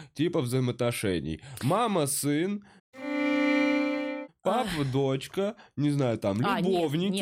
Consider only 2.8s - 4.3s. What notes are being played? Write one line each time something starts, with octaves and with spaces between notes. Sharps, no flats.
C4 D4